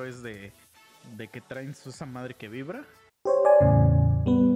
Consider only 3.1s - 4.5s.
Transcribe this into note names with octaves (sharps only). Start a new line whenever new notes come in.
G4 C5 C#5
D5 G#5
E2 A2 C#3
G3 B3 B4